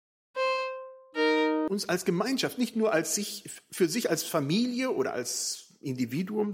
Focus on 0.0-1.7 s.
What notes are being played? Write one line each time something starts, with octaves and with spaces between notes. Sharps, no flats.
C5
D#4 A#4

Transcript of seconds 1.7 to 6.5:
uns als Gemeinschaft, nicht nur als sich, für sich als Familie oder als Individuum,